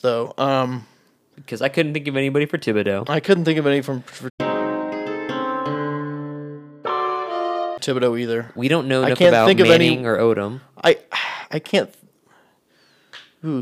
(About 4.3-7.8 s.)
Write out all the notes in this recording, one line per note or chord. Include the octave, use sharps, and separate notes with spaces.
F#3 G#3 C4 D#4
G#4
A4
C4 C#4
D3
F#4 A4 D5 A#5 C6
F4 D#5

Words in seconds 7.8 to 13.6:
Thibodeaux either. We don't know I enough can't about think of any- Manning or Odom. I I can't. Ooh,